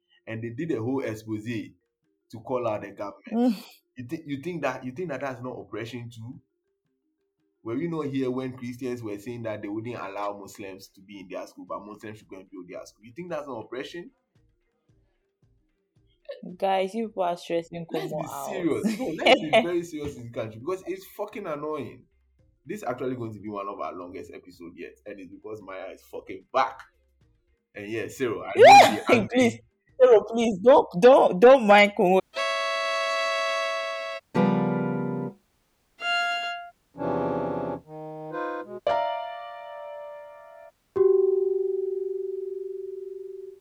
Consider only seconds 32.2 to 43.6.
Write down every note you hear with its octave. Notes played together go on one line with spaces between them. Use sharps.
C#5 E5
C#3 F3 G3 B3 A#4 B4
F5 F6 G#6
E2 C3 E3 F3 C#4 D4
D#3
D#4 F4 B4 C5
B2 G#3
D5 E5 F5 A#5
F#4 G4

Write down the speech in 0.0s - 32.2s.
And they did a whole expose to call out the government. Mm. you think you think that you think that that's not oppression too? Were we not here when Christians were saying that they wouldn't allow Muslims to be in their school, but Muslims should go and build their school? You think that's not oppression? Guys, you people are stressing Let's be serious. No, let's be very serious in the country because it's fucking annoying. This is actually going to be one of our longest episodes yet, and it's because Maya is fucking back. And yeah, Cyril, I know please, Please don't don't don't mind Kumo.